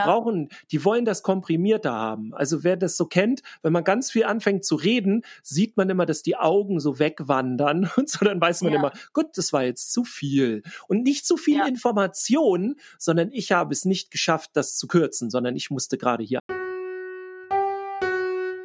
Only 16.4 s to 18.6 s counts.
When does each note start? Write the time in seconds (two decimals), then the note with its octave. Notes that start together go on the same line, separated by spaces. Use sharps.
16.49 F#4
17.51 G4
18.02 F#4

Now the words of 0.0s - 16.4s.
brauchen, die wollen das komprimierter haben. Also wer das so kennt, wenn man ganz viel anfängt zu reden, sieht man immer, dass die Augen so wegwandern und so, dann weiß man ja. immer, gut, das war jetzt zu viel. Und nicht zu viel ja. Information, sondern ich habe es nicht geschafft, das zu kürzen, sondern ich musste gerade hier